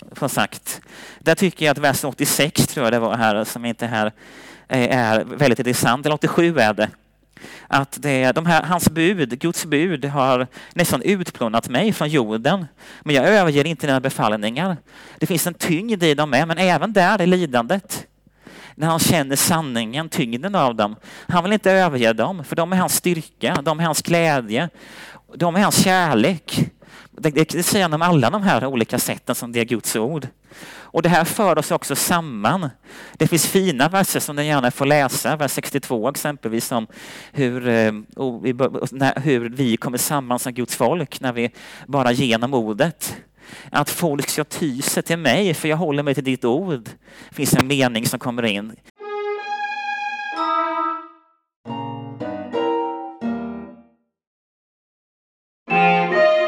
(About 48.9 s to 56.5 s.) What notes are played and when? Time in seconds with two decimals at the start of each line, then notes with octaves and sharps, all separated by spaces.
49.01 G#4
49.39 G#5
50.36 E4 A#5 D#6 E6
51.65 A#2 C#3 A#5
52.20 G2 B3 D4 D#4
52.52 C4 E4 A#4 C#5 G5 A#5
53.21 E2 G3 A#3
55.70 F3 F4 G#4 G5 E7
56.12 F4 D#5 A#6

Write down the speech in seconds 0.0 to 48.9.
som sagt. Där tycker jag att vers 86 tror jag det var här, som inte här eh, är väldigt intressant. Eller 87 är det att det, de här, hans bud, Guds bud, har nästan utplånat mig från jorden. Men jag överger inte dina befallningar. Det finns en tyngd i dem med, men även där är lidandet. När han känner sanningen, tyngden av dem. Han vill inte överge dem, för de är hans styrka, de är hans glädje, de är hans kärlek. Det, det, det säger han om alla de här olika sätten som det är Guds ord. Och det här för oss också samman. Det finns fina verser som ni gärna får läsa, vers 62 exempelvis om hur, eh, hur vi kommer samman som Guds folk när vi bara genom ordet att folk ska ty sig till mig för jag håller mig till ditt ord. Det finns en mening som kommer in.